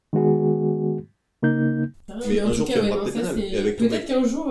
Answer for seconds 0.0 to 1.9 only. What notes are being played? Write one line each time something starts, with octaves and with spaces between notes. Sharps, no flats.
D#3 G#3 B3 F#4 G#4
C#3 A#3 D#4 G6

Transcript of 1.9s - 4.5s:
Ah, Mais un en jour, tout tu cas, ouais, aimeras non, peut-être Peut-être qu'un jour.